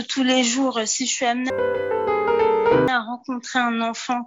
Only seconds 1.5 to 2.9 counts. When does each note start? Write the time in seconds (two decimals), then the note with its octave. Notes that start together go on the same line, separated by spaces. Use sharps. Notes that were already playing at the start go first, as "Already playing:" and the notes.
Already playing: G2 C5
1.58 B4
1.75 B4
1.91 A4
2.07 G#4
2.27 A#4
2.39 A4
2.66 A#4
2.71 C3 D#3 B4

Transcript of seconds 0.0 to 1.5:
tous les jours, si je suis amenée